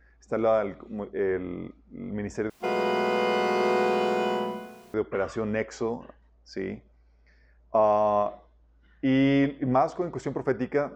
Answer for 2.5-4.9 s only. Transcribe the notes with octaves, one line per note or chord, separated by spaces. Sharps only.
B2 F#3 G#3 A3 F4 B4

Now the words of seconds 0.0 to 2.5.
Está la- el, el Ministerio